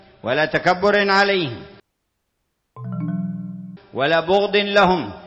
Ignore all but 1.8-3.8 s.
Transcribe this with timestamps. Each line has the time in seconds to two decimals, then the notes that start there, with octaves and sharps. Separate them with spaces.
2.76 B2
2.84 F#3
2.92 E3
3.00 D4
3.08 F#3